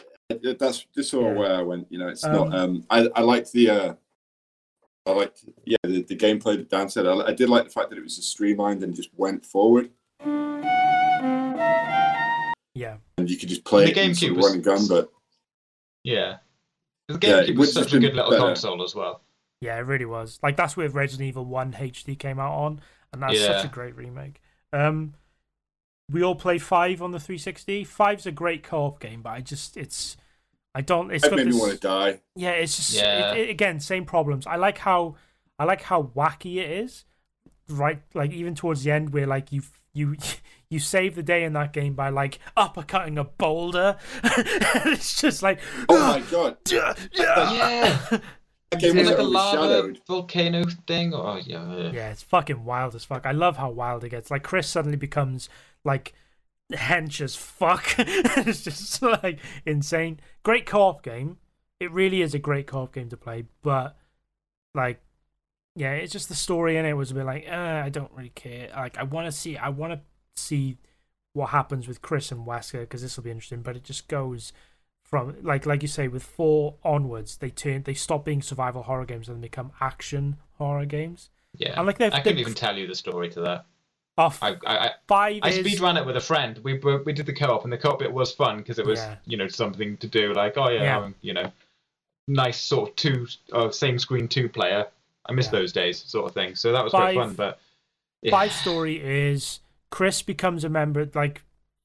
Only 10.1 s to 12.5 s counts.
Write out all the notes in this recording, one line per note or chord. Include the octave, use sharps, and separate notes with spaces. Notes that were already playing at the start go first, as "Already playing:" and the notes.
D4
F#5
C4
E5 A#5
F5 G5
A#5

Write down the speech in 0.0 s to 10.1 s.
that's just sort of Yeah. where I went. You know, it's Um, not. Um, I I liked the. Uh, I liked yeah the, the gameplay that Dan said. I, I did like the fact that it was just streamlined and just went forward,